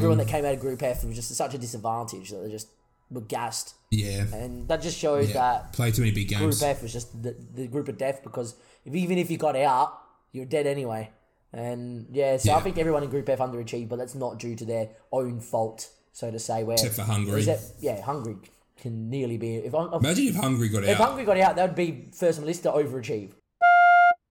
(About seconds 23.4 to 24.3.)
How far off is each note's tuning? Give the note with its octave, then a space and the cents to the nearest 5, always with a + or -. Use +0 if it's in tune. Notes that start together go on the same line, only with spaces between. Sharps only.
F5 +15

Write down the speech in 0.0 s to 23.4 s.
everyone that came out of Group F was just such a disadvantage that they just were gassed. yeah. And that just shows yeah. that Play too many big games. Group. F was just the, the group of death because if, even if you got out, you're dead anyway. And yeah, so I think everyone in Group F underachieved, but that's not due to their own fault, so to say. Where Except for Hungary. is that- yeah, Hungary can nearly be. If, if, Imagine if Hungary got if out. If Hungary got out, that would be first on the list to overachieve.